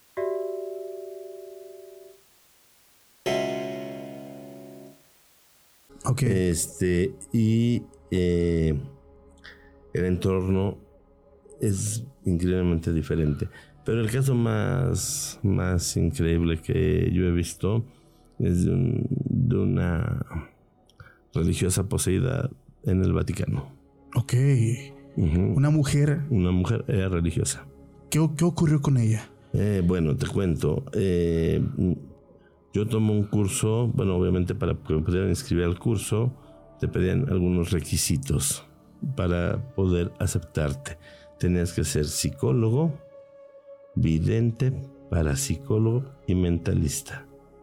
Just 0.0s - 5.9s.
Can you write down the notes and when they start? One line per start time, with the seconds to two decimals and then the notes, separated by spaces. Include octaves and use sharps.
0.17 F#4 G4 D5 E5
3.26 C#2 B2 F#3 C#4 E5 C6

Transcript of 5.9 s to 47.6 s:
Ok. Este, y eh, el entorno es increíblemente diferente. Pero el caso más, más increíble que yo he visto es de, un- de una religiosa poseída en el Vaticano. Ok. Una mujer. Una mujer era religiosa. ¿Qué, qué ocurrió con ella? Eh, bueno, te cuento. eh, yo tomo un curso, bueno, obviamente para que me pudieran inscribir al curso, te pedían algunos requisitos para poder aceptarte. Tenías que ser psicólogo, vidente, parapsicólogo y mentalista.